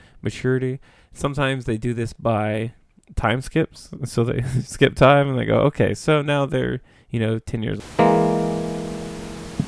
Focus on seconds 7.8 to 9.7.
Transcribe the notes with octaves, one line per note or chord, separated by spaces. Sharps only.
E3 G#3 A#3